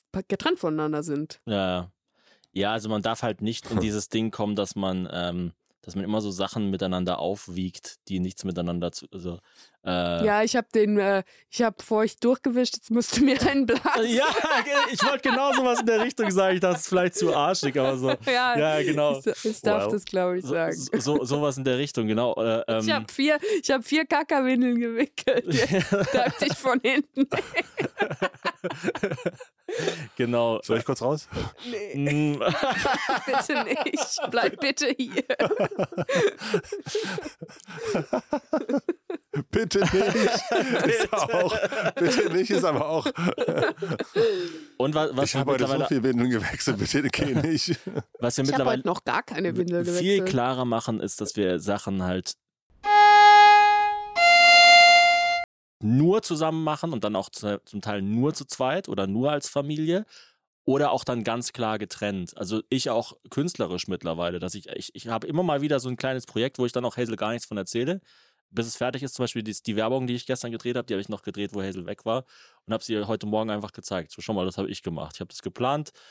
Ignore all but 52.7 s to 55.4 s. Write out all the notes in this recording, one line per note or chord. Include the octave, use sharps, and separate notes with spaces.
G#4
F5